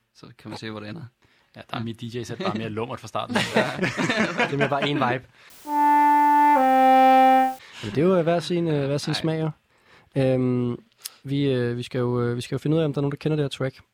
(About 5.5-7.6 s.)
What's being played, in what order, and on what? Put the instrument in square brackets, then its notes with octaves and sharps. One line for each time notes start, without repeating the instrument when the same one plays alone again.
[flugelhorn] D4
C4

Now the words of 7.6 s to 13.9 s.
Men det er jo øh, hver sin, øh, hver sin smag. jo. Øhm, vi, øh, vi, skal jo, øh, vi skal jo finde ud af, om der er nogen, der kender det her track.